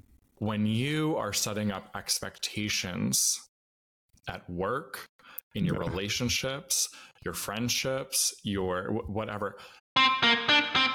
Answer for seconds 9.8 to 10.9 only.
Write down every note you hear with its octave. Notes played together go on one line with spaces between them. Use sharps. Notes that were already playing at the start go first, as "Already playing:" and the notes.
C4
A#3
D4
C4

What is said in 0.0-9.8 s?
when you are setting up expectations at work, in your yeah. relationships, your friendships, your whatever,